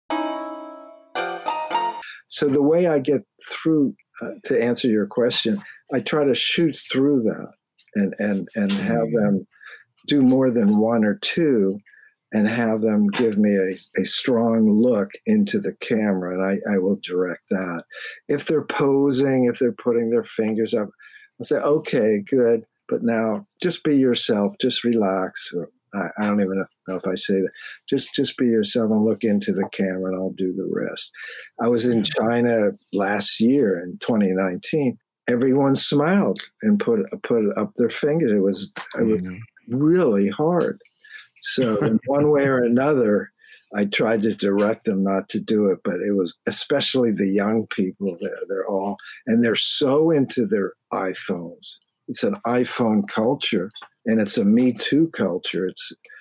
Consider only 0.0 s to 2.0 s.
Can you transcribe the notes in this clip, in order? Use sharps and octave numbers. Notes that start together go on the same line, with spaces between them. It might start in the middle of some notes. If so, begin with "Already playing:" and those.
C#4 D#4 E4
F3 G4 D5 F#5
D#5 A5 A#5
F3 A3 A#5